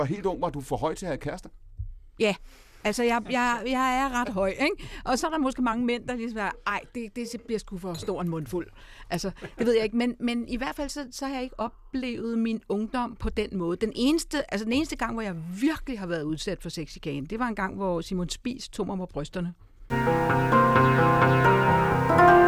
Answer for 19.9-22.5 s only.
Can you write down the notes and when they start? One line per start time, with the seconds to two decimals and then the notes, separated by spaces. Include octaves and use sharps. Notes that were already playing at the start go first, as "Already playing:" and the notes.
Already playing: C3 A#3 A#4
20.07 E3
20.29 C3
20.52 A#3 C5
20.75 C3
20.98 E3
21.21 C3
21.44 G3 A#4
21.68 E2
21.91 C3
22.09 E4
22.14 E2 F4
22.28 G4